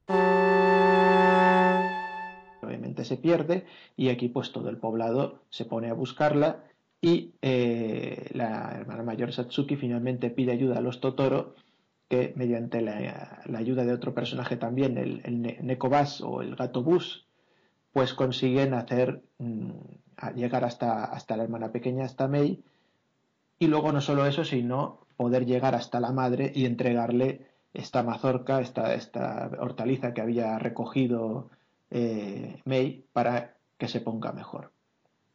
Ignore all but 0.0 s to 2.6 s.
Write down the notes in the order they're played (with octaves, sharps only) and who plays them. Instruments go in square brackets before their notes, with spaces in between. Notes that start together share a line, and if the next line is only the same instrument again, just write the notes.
[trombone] F#3 [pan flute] G4 [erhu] A5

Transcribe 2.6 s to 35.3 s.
Obviamente se pierde y aquí pues todo el poblado se pone a buscarla y eh, la hermana mayor Satsuki finalmente pide ayuda a los Totoro que mediante la, ayuda de otro personaje también, el, el Nekobas o el gato bus, pues consiguen hacer mm, llegar hasta, hasta la hermana pequeña, hasta Mei, y luego no solo eso, sino poder llegar hasta la madre y entregarle esta mazorca, esta, esta hortaliza que había recogido eh, May para que se ponga mejor.